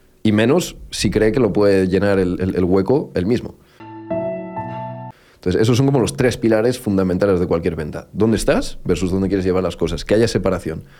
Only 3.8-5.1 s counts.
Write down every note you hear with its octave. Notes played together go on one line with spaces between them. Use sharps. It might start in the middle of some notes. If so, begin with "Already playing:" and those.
Already playing: A2 E4 A5
F#3 E5
B2 A5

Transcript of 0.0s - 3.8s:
Y menos si cree que lo puede llenar el, el- el hueco él mismo.